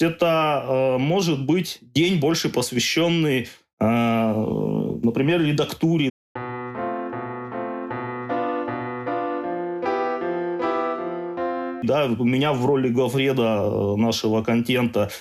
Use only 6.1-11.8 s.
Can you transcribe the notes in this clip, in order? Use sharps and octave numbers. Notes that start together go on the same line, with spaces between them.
B2
A3 C4 F4
B2
A3 C4 F4
B2
B3 D4 F4
B2
B3 D4 F4
F3
B3 E4 G4
F3
B3 E4 G4
F3
C4 F4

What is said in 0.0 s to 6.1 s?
это э, может быть день больше посвященный, э, например, редактуре,